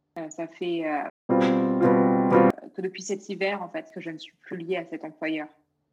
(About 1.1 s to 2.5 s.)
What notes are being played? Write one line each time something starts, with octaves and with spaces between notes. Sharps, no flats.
B2 G3 C4 F4
B2 G3 C4 F4
B2 G3 C4 F4